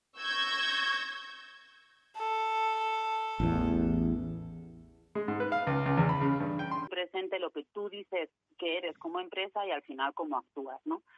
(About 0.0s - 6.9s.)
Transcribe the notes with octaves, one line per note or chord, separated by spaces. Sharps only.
C#6 E6 G6 G#6 A#6
A4
A1 E2
G#3
G#2
B4
F5
C#2
C#2
E2
B5
C#3
G2
G5
C6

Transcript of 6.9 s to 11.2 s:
presente lo que tú dices que eres como empresa y al final cómo actúas, ¿no?